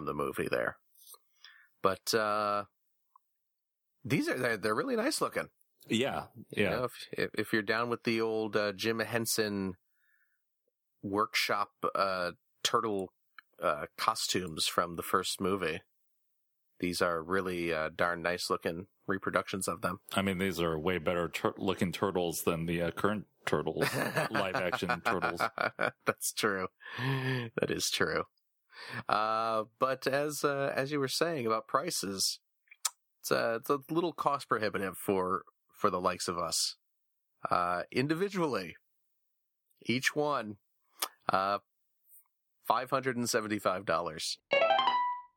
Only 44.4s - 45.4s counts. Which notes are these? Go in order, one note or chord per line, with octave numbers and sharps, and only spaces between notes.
C#5
E5
G5
C6
B5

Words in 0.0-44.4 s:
the movie there. But uh, these are they're, they're really nice looking. Yeah, You yeah. know, if, if if you're down with the old uh, Jim Henson workshop uh, turtle uh, costumes from the first movie, these are really uh, darn nice looking reproductions of them. I mean, these are way better tur- looking turtles than the uh, current turtles, live action turtles. That's true. That is true. Uh, but as uh, as you were saying about prices, it's a, it's a little cost prohibitive for for the likes of us. Uh, individually, each one, uh, five hundred and seventy five dollars.